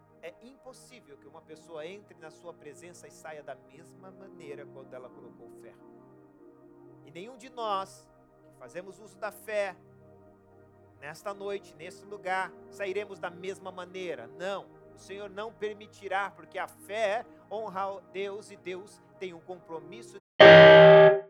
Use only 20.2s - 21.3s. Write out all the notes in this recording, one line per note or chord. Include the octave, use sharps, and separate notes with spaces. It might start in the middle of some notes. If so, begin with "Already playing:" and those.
G4 C#5 D#5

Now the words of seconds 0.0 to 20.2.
é impossível que uma pessoa entre na sua presença e saia da mesma maneira quando ela colocou fé. E nenhum de nós que fazemos uso da fé, nesta noite, nesse lugar, sairemos da mesma maneira. Não, o Senhor não permitirá, porque a fé honra Deus e Deus tem um compromisso